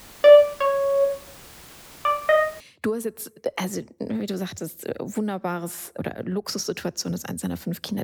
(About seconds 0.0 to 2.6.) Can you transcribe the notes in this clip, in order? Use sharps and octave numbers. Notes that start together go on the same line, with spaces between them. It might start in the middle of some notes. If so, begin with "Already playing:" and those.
D5
C#5
D5
D#5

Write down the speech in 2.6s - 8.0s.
Du hast jetzt, also wie du sagtest, wunderbares oder Luxussituation, dass eins deiner fünf Kinder